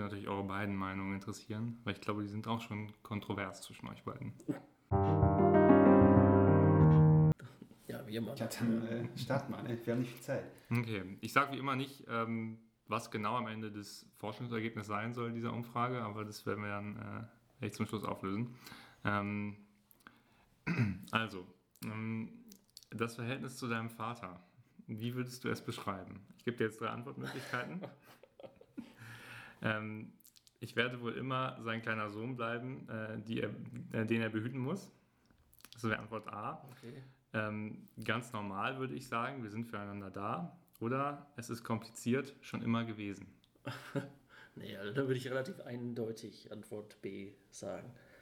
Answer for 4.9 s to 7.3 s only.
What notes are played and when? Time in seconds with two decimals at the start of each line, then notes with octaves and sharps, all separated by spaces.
4.91 G2 G4
5.07 D#3
5.22 G2
5.38 G3 F4
5.54 G3 D#4
5.69 G3 C#4
5.85 G3 C4
6.01 G2
6.16 G2
6.32 G3
6.47 D#3
6.63 D#3
6.79 D#2
6.95 D#2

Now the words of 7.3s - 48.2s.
Ja, wie immer. Ja, dann äh, starten wir. Ne? Wir haben nicht viel Zeit. Okay, ich sage wie immer nicht, ähm, was genau am Ende des Forschungsergebnisses sein soll dieser Umfrage, aber das werden wir dann äh, echt zum Schluss auflösen. Ähm, also, ähm, das Verhältnis zu deinem Vater, wie würdest du es beschreiben? Ich gebe dir jetzt drei Antwortmöglichkeiten. ähm, ich werde wohl immer sein kleiner Sohn bleiben, äh, er, äh, den er behüten muss. Das wäre Antwort A. Okay. Ähm, ganz normal würde ich sagen, wir sind füreinander da. Oder es ist kompliziert, schon immer gewesen. Nee, also da würde ich relativ eindeutig Antwort B sagen.